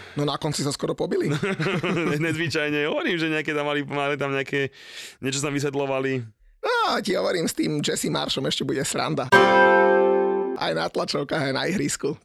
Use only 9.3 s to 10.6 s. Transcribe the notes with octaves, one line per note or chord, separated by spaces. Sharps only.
G3 C4 F4 A4